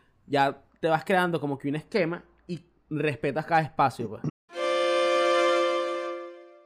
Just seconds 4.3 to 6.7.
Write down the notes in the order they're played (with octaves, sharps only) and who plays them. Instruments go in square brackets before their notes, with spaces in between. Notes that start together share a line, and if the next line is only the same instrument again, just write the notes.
[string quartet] F4 C5 D5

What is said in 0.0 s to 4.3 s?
ya te vas creando como que un esquema y respetas cada espacio, pues.